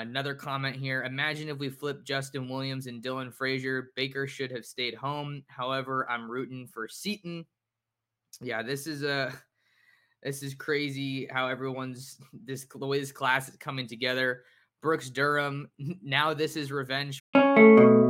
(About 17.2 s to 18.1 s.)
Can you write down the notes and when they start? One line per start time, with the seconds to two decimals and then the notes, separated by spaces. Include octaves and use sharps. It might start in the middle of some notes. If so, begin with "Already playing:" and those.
17.35 C#4
17.56 A3
17.77 B2